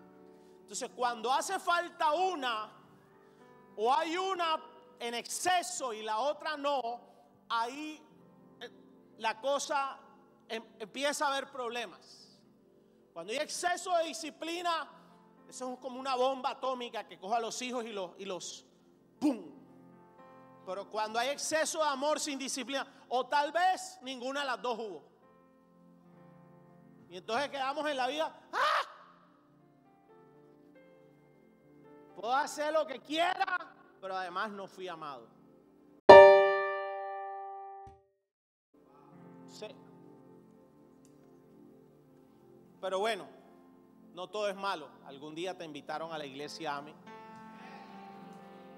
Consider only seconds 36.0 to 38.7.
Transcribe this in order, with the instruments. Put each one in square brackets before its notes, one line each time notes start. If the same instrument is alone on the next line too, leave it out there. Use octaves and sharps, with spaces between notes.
[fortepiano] G4 D5 A#5